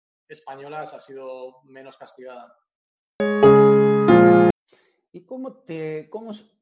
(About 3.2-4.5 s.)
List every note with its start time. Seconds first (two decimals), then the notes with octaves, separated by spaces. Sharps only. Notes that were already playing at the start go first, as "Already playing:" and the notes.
Already playing: G#3 C#5
3.43 C#3 G#3 G#4
4.08 A#2 F3 G#3 F4